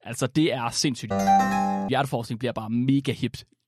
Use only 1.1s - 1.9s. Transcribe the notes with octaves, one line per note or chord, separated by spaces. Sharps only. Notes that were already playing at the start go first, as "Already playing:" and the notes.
Already playing: G2
F5
G5
C4
G#5